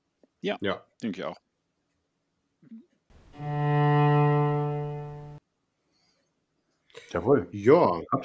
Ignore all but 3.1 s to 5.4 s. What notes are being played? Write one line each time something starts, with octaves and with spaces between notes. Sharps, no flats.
D3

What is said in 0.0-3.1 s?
Ja, ja. denke ich auch.